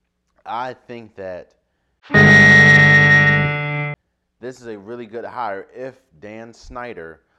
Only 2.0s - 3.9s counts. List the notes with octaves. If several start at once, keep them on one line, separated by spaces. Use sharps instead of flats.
G1 D3 G#3 A#6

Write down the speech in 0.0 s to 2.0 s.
I think that